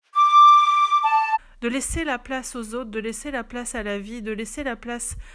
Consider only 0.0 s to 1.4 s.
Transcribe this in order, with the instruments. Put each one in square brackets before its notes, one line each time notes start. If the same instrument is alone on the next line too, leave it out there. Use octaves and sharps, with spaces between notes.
[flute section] D6
A5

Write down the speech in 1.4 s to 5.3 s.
de laisser la place aux autres, de laisser la place à la vie, de laisser la place